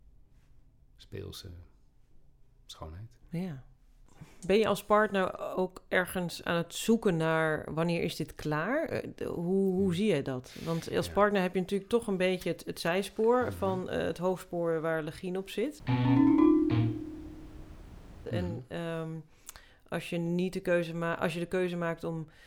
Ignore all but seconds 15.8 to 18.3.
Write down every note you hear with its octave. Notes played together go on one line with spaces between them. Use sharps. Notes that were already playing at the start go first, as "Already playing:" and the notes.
B2 C4
C#4
C#4 D#4
D4 E4
D#4 F4
A#2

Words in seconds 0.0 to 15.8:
speelse schoonheid. Ja. Ben je als partner ook ergens aan het zoeken naar wanneer is dit klaar? Eh, Hoe, hoe zie je dat? Want als Ja. partner heb je natuurlijk toch een beetje het, het zijspoor Mhm. van eh, het hoofdspoor waar Legien op zit.